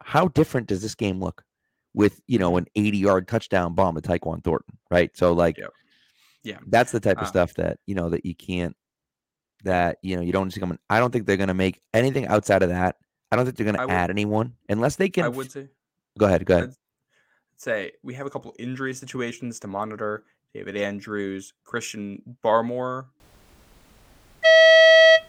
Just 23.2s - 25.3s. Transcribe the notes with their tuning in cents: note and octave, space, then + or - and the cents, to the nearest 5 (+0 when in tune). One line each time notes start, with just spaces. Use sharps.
E5 -35